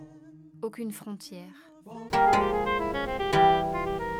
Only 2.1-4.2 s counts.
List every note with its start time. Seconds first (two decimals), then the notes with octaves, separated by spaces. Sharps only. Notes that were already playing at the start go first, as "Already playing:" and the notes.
2.13 G3 A#3 A#4
2.26 G#4
2.33 F3 G#3
2.40 G4
2.52 G#4
2.66 C5
2.80 E4
2.93 C#4
3.06 C4
3.19 G4
3.32 E3 G3 G4
3.73 F4
3.86 G4
3.99 A#4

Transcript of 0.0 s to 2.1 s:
Aucune frontière.